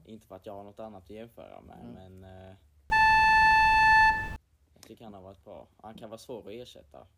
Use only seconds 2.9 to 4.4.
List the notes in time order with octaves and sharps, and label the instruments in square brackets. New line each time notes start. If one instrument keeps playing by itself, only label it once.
[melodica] A5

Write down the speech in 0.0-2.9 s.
Inte för att jag har något annat att jämföra med men eh,